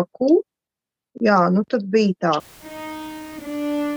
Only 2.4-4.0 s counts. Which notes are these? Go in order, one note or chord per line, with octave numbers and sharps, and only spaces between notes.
D#4
D4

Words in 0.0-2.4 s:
Baku. Jā, nu tad bija tā,